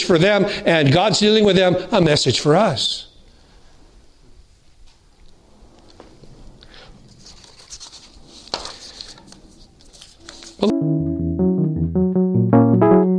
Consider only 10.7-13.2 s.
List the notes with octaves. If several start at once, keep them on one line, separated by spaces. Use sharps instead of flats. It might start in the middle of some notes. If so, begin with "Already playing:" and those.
Already playing: C#4 E4
D#3
E2
E2
F#3
D#3
E2
F#3
F#3
A#2
A#2 A#3 C#4
F#3
E4 G#4
F#3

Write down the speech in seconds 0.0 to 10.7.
for them, and God's dealing with them a message for us. Well,